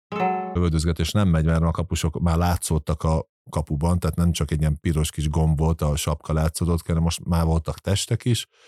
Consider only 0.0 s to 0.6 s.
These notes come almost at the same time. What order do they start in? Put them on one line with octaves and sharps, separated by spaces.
G#3 A4 F#3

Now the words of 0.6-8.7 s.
lövöldözgetés nem megy, mert a kapusok már látszódtak a kapuban, tehát nem csak egy ilyen piros kis gomb volt, a sapka látszódott, hanem most már voltak testek is,